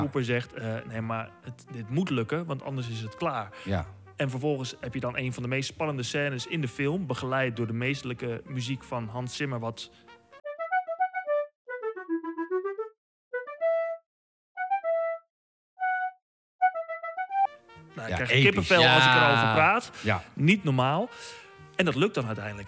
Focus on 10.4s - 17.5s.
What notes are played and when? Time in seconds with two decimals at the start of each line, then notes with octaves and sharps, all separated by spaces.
10.46 D5
10.59 E5
10.72 F#5
10.87 E5
11.00 F#5
11.14 F#5
11.27 D5
11.69 B4
11.83 A4
11.96 F#4
12.09 E4
12.23 E4
12.37 E4
12.51 F#4
12.64 G4
12.78 A4
13.33 B4
13.47 D5
13.60 E5
14.56 F#5
14.70 G5
14.84 E5
15.80 F#5
16.61 F#5
16.75 E5
16.89 E5
17.03 E5
17.17 F#5
17.30 G5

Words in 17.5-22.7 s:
nou, ik krijg kippenvel Ja. als ik erover praat. ja. Niet normaal. En dat lukt dan uiteindelijk.